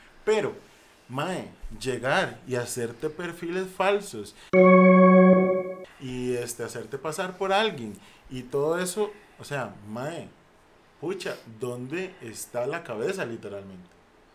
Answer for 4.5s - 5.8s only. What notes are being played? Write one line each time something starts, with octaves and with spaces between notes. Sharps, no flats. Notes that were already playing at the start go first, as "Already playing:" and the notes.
F#3 C#5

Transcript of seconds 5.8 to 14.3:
y este, hacerte pasar por alguien y todo eso, o sea, Mae, pucha, ¿dónde está la cabeza literalmente?